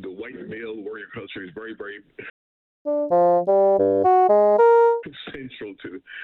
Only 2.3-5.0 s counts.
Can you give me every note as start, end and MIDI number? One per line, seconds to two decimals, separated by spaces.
2.86 3.05 62
3.11 3.39 53
3.48 3.77 55
3.79 4.00 43
4.04 4.28 66
4.29 4.57 56
4.58 4.96 70